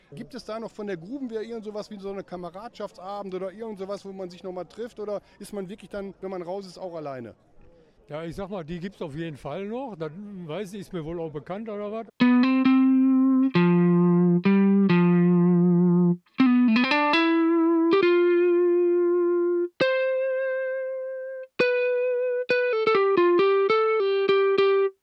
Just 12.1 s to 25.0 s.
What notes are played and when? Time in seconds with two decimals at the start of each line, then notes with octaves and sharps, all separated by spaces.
12.21 B3
12.43 C4
12.65 C4
13.55 F3
14.45 G3
14.89 F3
16.40 C4
16.46 B3
16.68 A3
16.76 B3
16.84 C4
16.91 D4
17.13 E4
17.93 G4
18.03 F4
19.81 C5
21.60 B4
22.50 B4
22.73 A4
22.87 A4
22.95 G4
23.17 F4
23.39 G4
23.70 A4
24.00 G4
24.29 G4
24.58 G4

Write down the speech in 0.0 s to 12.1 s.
Gibt es da noch von der Grubenwehr irgend sowas wie so eine Kameradschaftsabend oder irgend sowas, wo man sich noch mal trifft? Oder ist man wirklich dann, wenn man raus ist, auch alleine? Ja, ich sag mal, die gibt es auf jeden Fall noch. Das weiß ich, ist mir wohl auch bekannt oder was.